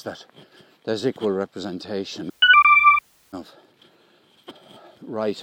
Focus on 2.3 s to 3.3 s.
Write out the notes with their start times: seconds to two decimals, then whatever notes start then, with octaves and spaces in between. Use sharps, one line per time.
2.42 F#6
2.53 D6
2.65 D6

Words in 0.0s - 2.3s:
that there's equal representation